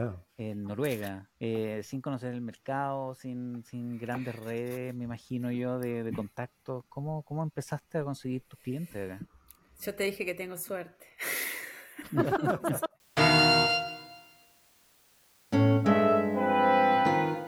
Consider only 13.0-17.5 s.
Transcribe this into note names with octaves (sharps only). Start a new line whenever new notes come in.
E2 B2 D#3 F5 F6
A2 C#4
G2 G#3 A3 E5
F3 C4 B4
D#3 F4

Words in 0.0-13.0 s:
en Noruega, eh, sin conocer el mercado, sin, sin grandes redes, me imagino yo, de, de contactos, ¿cómo, ¿cómo empezaste a conseguir tus clientes acá? Yo te dije que tengo suerte.